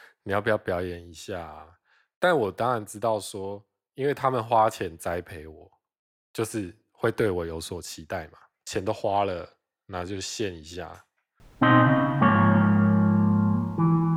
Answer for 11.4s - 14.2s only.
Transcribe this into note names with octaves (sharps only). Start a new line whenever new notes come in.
B2 C4 D#4 D#5 C6
C#3
G#2 F3 A#3 C#5
E3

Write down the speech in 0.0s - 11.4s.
你要不要表演一下啊？”但我当然知道说。因为他们花钱栽培我，就是会对我有所期待嘛，钱都花了，那就献一下。